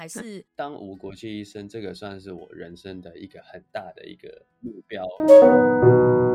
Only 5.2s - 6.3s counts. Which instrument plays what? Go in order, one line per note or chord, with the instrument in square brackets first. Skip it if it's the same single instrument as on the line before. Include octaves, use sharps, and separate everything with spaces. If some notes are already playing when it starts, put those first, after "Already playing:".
Already playing: [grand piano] D#4
[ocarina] C#5
[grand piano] B3
B2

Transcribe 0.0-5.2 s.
还是 当无国际医生，这个算是我人生的一个很大的一个目标。